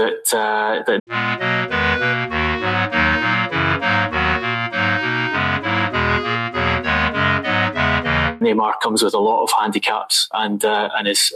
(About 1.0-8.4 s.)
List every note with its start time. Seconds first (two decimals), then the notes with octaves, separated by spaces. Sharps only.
1.09 A#2 G#3 B3
1.39 B2 F#3 A#3 D#5
1.70 E2 D#3 G#3 B3 B4
2.00 B2 A#3
2.29 D#2 D#3 A#3 F#4
2.60 G#2 F#3 B3
2.91 D#2 D#3 F#3 A#3 D#4
3.20 A#2 F#3 A#3
3.51 F#2 C#3 E3 E4
3.80 G#2 F#3 A#3 D#4
4.10 D#2 D#3 F#3 B3 F#4
4.41 A#2 A#3
4.71 G#2 F#3 A#3 D#4
5.02 B2 A#3
5.31 F#2 C#3 G#3 B3
5.62 G#2 F#3 A#3 E4
5.92 E2 B2 G#3 G#4
6.23 A#2 A#3
6.53 E2 B2 F#3 A#3 G#4
6.83 D#2 D#3 G#3 B3 C#5
7.13 F#2 C#3 G#3 D#5
7.43 G#2 F#3 B3 D#5
7.74 E2 C#3 G#3 B3 E5
8.04 D#2 C#3 E3 A#3 D#5